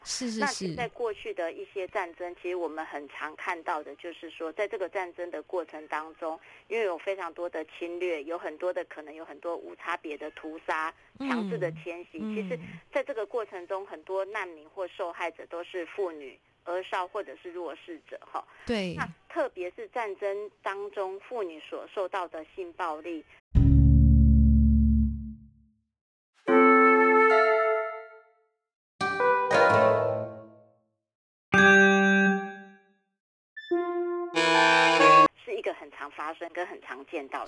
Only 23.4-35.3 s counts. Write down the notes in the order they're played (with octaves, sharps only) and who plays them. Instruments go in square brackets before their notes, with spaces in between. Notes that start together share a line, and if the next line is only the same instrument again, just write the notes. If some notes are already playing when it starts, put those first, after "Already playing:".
[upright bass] C#2 A2
[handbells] C4 F4 C#5 [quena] A4
[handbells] E5 F5 F6
[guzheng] G4
[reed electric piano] B4
[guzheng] F4 C#5 D#5 [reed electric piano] A#4 B4 G5
[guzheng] A2 A3
[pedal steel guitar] G3 G4 [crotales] G6 G#6
[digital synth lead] A6
F4
[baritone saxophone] E3 [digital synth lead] A#4
[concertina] G5 A5
[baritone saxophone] D#3 [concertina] C#5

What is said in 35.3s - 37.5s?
是一个很常发生跟很常见到的。